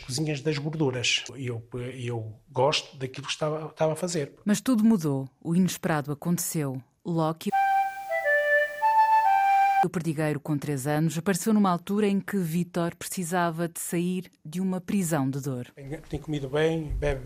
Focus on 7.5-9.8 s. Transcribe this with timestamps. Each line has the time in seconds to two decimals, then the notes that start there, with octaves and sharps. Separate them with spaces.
7.52 G5
8.10 E5
8.24 D5
8.82 A5
8.96 A5
9.10 A5
9.24 G5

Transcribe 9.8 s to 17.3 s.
o perdigueiro com 3 anos, apareceu numa altura em que Vitor precisava de sair de uma prisão de dor. Tem comido bem, bebe